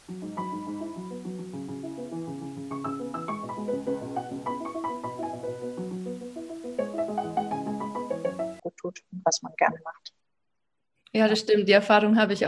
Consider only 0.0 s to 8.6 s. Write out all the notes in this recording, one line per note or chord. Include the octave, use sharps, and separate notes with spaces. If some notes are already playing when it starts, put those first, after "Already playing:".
F#3
G#2
F#3 B5
G#2
G#2
E4
F#3
B3
F#3
F#3
C#3
C#3
E4
B3
E3
C#3
C#3
C#3
C#3 C#6
C#3 E6
B3
E3 E6
G#3 C#6
B2
B5
G#3
B4
C#2
C#2 B4
B2
B2 F#5
C#2
B3 B5
E4
C#6
E4
B5
B3
B2 B5
E4 G#5
B2
B2 B4
B3
F#3
F#3
B3
B3
E4
E4
B3
G#3 C#5
E4 E5
G#3
F#5
E2
G#3 F#5
C#3 G#5
G#3 G#5
G#3 B5
B3 B5
E3 C#5
F#2 C#5
E4 E5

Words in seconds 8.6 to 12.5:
gut tut und was man gerne macht. Ja, das stimmt. Die Erfahrung habe ich